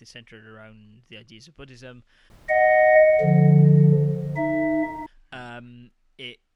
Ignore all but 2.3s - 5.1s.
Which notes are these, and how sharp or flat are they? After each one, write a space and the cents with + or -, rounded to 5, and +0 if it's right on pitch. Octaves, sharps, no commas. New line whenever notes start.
D#5 +0 F#5 +0
D3 -5 F3 +0
D#4 +0 E5 +10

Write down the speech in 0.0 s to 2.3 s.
It's centered around the ideas of Buddhism.